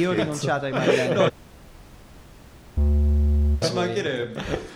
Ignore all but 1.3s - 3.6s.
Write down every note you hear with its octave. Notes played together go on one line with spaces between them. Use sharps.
D2